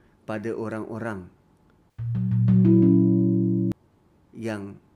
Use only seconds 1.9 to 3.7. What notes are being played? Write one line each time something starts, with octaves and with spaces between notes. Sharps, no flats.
A#2
F#3
A#2
F#3
E4
C#4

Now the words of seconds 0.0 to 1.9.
pada orang-orang